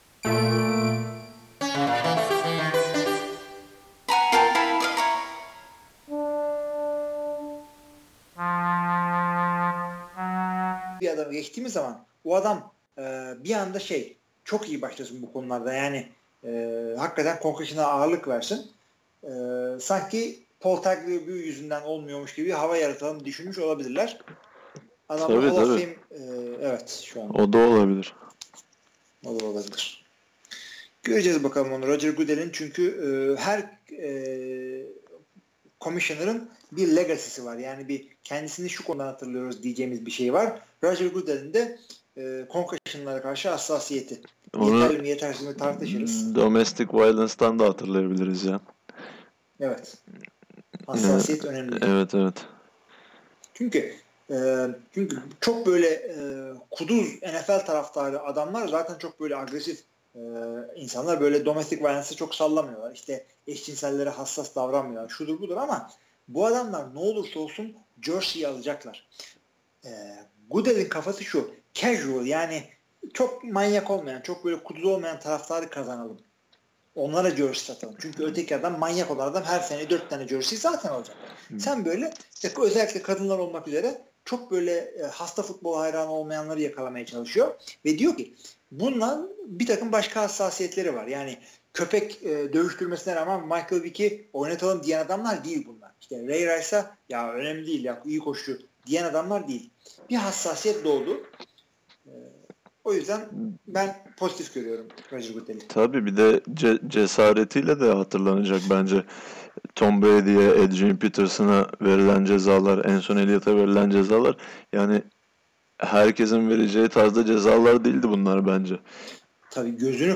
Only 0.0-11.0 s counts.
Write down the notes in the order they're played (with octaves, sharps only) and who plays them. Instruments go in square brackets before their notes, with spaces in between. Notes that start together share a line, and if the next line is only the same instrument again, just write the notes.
[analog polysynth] A#2 A3 D7
[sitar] C#4
C#3
A#2
E3
A3
G4
E3
D#3
B4
D4
G4
[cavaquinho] F#5 G#5 A#5 B5
F4 A#4 G5 A5
E4 F5 A5 B5
D5 D#5 F5
E4 C#5 A#5
[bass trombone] D4
[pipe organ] F3
F#3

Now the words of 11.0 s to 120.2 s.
bir adamı geçtiğimiz zaman o adam e, bir anda şey çok iyi başlasın bu konularda yani e, hakikaten concussion'a ağırlık versin. E, sanki Paul Tagliabue yüzünden olmuyormuş gibi hava yaratalım düşünmüş olabilirler. Adam Tabii, Hall tabii. Fame, e, evet şu an O da olabilir. o da olabilir. Göreceğiz bakalım onu. Roger Goodell'in çünkü e, her e, commissioner'ın bir legacy'si var. Yani bir kendisini şu konudan hatırlıyoruz diyeceğimiz bir şey var. Roger Goodell'in de e, concussion'lara karşı hassasiyeti. Onu- Yeterli mi yetersiz mi tartışırız. Domestic Violence'dan da hatırlayabiliriz ya. Evet. Hassasiyet önemli. Evet evet. Çünkü e, çünkü çok böyle e, kuduz NFL taraftarı adamlar zaten çok böyle agresif e, insanlar böyle domestik violence'ı çok sallamıyorlar. İşte eşcinsellere hassas davranmıyorlar. Şudur budur ama bu adamlar ne olursa olsun jersey alacaklar. E, Goodell'in kafası şu. Casual yani çok manyak olmayan, çok böyle kuduz olmayan taraftarı kazanalım. Onlara jersey satalım. Çünkü öteki adam manyak olan adam her sene dört tane jersey zaten alacak. Sen böyle işte özellikle kadınlar olmak üzere çok böyle e, hasta futbol hayranı olmayanları yakalamaya çalışıyor. Ve diyor ki bundan bir takım başka hassasiyetleri var. Yani köpek e, dövüştürmesine rağmen Michael Vick'i oynatalım diyen adamlar değil bunlar. İşte Ray Rice'a ya önemli değil ya iyi koşu diyen adamlar değil. Bir hassasiyet doğdu. E, o yüzden ben pozitif görüyorum Roger Goodell'i. Tabii bir de ce- cesaretiyle de hatırlanacak bence. Tom Brady'ye, Adrian Peterson'a verilen cezalar, en son Elliott'a verilen cezalar yani herkesin vereceği tarzda cezalar değildi bunlar bence. tabii gözünü